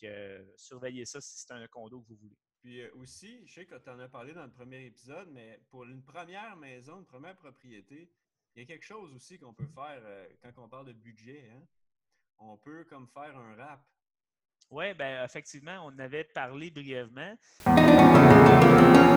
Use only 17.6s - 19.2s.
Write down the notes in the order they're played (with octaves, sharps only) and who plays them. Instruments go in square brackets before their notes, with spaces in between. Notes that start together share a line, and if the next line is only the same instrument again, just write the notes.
[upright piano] E2
[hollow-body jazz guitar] D#4
[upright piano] F3
[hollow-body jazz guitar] D4
[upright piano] E2 [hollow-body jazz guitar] C#4
[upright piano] C#3 [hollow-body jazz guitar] A3
[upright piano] C#3 [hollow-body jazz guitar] G#3
[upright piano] E2 [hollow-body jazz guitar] A3
[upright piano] F3 [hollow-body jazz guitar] A#3
[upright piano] F3 [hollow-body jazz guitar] C4
[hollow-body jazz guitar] C#4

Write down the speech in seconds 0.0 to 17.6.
surveillez ça si c'est un condo que vous voulez. Puis euh, aussi, je sais que tu en as parlé dans le premier épisode, mais pour une première maison, une première propriété, il y a quelque chose aussi qu'on peut faire euh, quand on parle de budget. Hein. On peut comme faire un rap. Oui, ben effectivement, on en avait parlé brièvement.